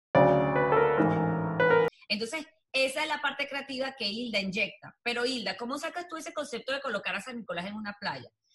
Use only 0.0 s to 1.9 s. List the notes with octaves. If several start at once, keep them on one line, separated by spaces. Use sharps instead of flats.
D2 C#3 F#3 D5
B4
A4
A#4
A1 G#2 E3 A#4
B4
A#4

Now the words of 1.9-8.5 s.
Entonces, esa es la parte creativa que Hilda inyecta. Pero Hilda, ¿cómo sacas tú ese concepto de colocar a San Nicolás en una playa?